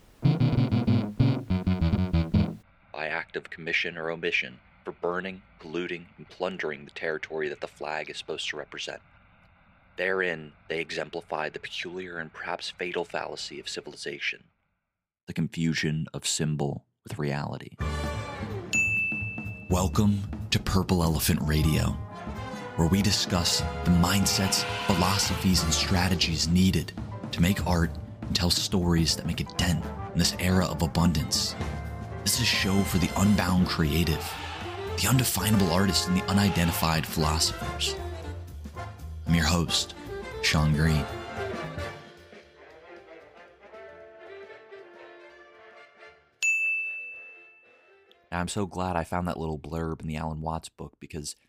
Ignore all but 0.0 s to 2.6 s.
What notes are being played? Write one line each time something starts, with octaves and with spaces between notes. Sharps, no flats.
C#3 E3
B2 D#3
B2
A#2 C#3
G#2 B2
G#2 B2
A#2 C#3
F#2
F#2
E2
G#2
F#2
E2
E2 G#2